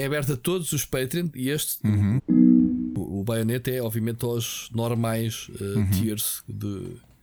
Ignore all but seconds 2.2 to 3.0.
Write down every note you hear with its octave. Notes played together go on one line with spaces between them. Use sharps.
F#3 B3 D#4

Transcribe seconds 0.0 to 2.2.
aberto a todos os Patreon e este, uhum.